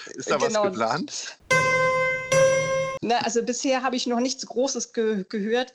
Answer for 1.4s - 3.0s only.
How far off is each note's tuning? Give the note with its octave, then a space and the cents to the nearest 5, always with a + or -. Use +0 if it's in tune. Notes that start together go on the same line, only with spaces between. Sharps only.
C5 -20
C5 +25